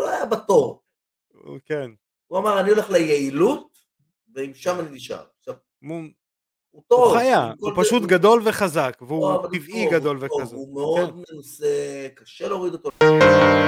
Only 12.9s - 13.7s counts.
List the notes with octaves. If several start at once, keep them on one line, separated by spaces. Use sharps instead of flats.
D#3 A#4
G2 C5
G2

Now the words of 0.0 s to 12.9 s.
לא היה בתור. הוא כן, הוא אמר, אני הולך ליעילות, ועם שם אני נשאר. עכשיו, הוא הוא טוב. הוא חיה, הוא פשוט גדול וחזק, הוא- והוא טבעי גדול וכזה. הוא מאוד כן. מנוסה, קשה להוריד אותו